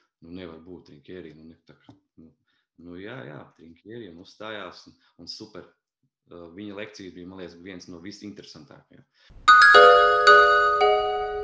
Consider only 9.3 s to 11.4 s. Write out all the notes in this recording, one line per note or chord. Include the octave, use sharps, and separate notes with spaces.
D#6 F#6
F6 G#6
G#4 B4 D5 F5 D#6 F#6
G#4 D5 F5 D#6 F#6
G#4 D#5 F#5